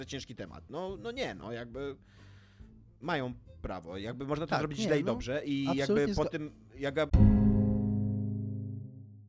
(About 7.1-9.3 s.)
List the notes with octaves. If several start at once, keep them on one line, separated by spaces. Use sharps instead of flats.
G#2 C3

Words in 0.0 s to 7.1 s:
za ciężki temat. No, no nie, no jakby mają prawo. Jakby można to tak, zrobić nie, źle i no, dobrze i jakby po tym, jaka,